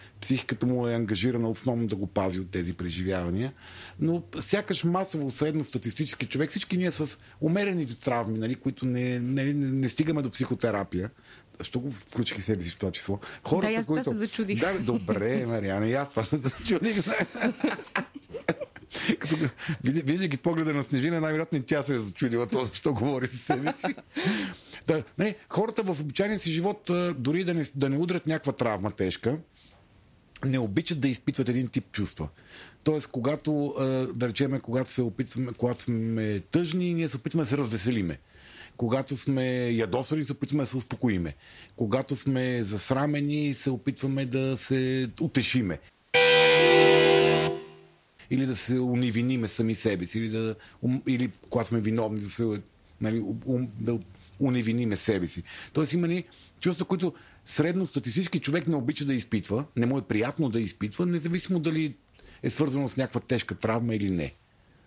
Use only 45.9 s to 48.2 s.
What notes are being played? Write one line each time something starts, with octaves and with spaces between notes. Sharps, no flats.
D#2 B4 G5
F4 G4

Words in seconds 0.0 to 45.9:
психиката му е ангажирана основно да го пази от тези преживявания. Но сякаш масово, средно статистически човек, всички ние с умерените травми, нали, които не, не, не, не стигаме до психотерапия, защо го включих себе си в това число? Хората, Да, аз които... се зачудих. Да, добре, Мариана, и аз това се зачудих. Като Виждайки погледа на Снежина, най-вероятно и тя се е зачудила това, защо говори със себе си. да, не, хората в обичайния си живот, дори да не, да не удрят някаква травма тежка, не обичат да изпитват един тип чувства. Тоест, когато, да речеме, когато се опитваме, когато сме тъжни, ние се опитваме да се развеселиме. Когато сме ядосани, се опитваме да се успокоиме. Когато сме засрамени, се опитваме да се утешиме.